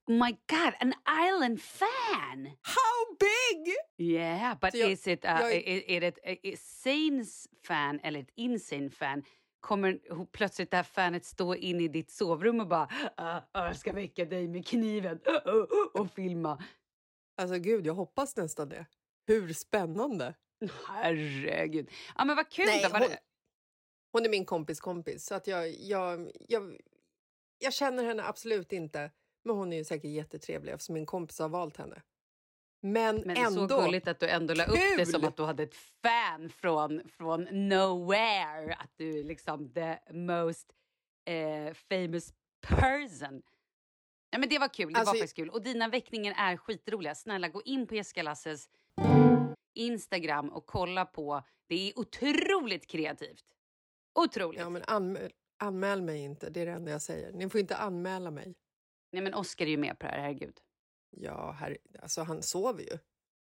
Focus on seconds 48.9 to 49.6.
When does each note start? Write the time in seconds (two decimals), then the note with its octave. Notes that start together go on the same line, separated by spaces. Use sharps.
48.98 G4
49.01 D4
49.04 A#3
49.07 D3
49.10 B3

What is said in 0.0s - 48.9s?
Oh my god, an island fan! How big? Yeah, but jag, is it, uh, jag, är, det ett sanes fan eller ett insane fan? Kommer plötsligt det här fanet stå in i ditt sovrum och bara uh, jag ska väcka dig med kniven uh, uh, och filma? Alltså gud, jag hoppas nästan det. Hur spännande! Herregud. Ja, men vad kul! Nej, hon, hon, är min kompis kompis, så att jag, jag, jag, jag känner henne absolut inte. Men hon är ju säkert jättetrevlig eftersom min kompis har valt henne. Men, Men ändå... så gulligt att du ändå la upp det som att du hade ett fan från, från nowhere. Att du är liksom the most eh, famous person. Ja, men det var kul. Det Alltså- var faktiskt kul. Och dina väckningar är skitroliga. Snälla gå in på Jessica Lasses